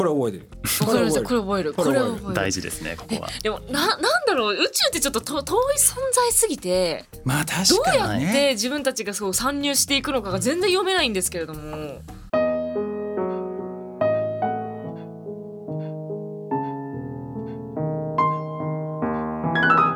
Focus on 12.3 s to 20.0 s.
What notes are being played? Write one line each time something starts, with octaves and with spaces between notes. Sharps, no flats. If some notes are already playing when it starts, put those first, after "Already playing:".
E2 D#5
G#3
F#3
F#3
A1 D#5
A3 F#5
E3
G#3
D#3
G#3
C#3 A5
E1
A3
D#3
D#3 C6
D#3
D#2
E3
G#6
F#6
E6
D#6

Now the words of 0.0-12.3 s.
これ覚えてる？これ覚える。これ覚える。覚える。大事ですねここは。でもななんだろう。宇宙ってちょっとと遠い存在すぎてまあど確かうやっにねて自分たちがそう参入していくのかが全然読めないんですけれども